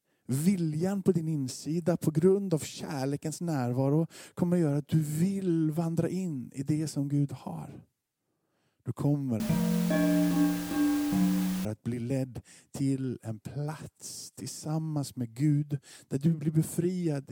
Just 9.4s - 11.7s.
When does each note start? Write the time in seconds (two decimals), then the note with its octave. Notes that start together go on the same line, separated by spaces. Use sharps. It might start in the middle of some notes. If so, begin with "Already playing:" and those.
Already playing: A3
9.49 F3
9.90 D4 D#5
10.31 D4
10.71 D4
11.12 F#3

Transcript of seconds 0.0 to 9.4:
Viljan på din insida på grund av kärlekens närvaro kommer att göra att du vill vandra in i det som Gud har. Du kommer